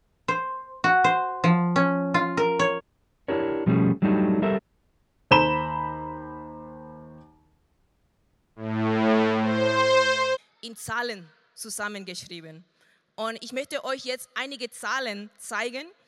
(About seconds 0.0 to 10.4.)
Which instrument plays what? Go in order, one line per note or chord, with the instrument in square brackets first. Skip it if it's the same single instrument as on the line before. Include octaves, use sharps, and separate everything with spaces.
[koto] C5
F#4
C5
F3
C#4
F4
A#4
C#5
[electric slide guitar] D4 E4 G4 A#4 C#5
B2 F3 G3 A3 C#4 G#4
F#3 G3 A3 D4 D#4 G4
G3 G4 A4 A#4 C5 E5
[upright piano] D#2 C5 A#5 B5 E7 G7
[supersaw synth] A2
C5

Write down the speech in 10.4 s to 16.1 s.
in Zahlen zusammengeschrieben. Und ich möchte euch jetzt einige Zahlen zeigen,